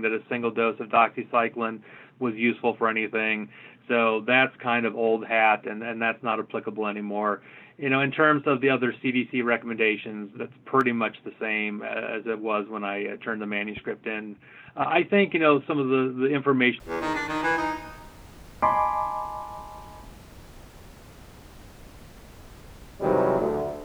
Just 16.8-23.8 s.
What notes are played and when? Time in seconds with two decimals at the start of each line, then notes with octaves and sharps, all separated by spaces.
16.87 E2
17.01 D#3
17.15 D4
17.29 D#3
17.43 E3
17.58 D#4
18.62 D#5 G#5 A5 B5 C6 D6
23.01 G#2 C3 D#3 E3 F#3 G3
23.40 D2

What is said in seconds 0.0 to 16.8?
that a single dose of doxycycline was useful for anything. So that's kind of old hat, and, and that's not applicable anymore. You know, in terms of the other CDC recommendations, that's pretty much the same as it was when I uh, turned the manuscript in. Uh, I think, you know, some of the, the information